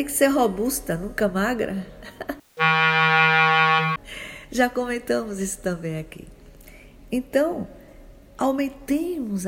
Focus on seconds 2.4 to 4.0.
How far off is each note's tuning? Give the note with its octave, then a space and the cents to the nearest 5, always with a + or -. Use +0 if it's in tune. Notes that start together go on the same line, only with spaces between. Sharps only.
D#3 +40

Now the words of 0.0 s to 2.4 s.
que ser robusta, nunca magra.